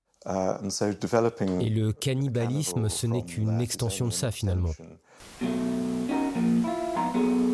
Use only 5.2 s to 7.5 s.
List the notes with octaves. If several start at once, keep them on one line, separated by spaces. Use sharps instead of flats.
B2 F#3 A3
C#4 D#4 F#4 A#4
A#2 F3 A#3
E4 F4
F2 G#2 B3 D#4 A#5 C6
F#3 B3 F#4 G#4 A4 C#5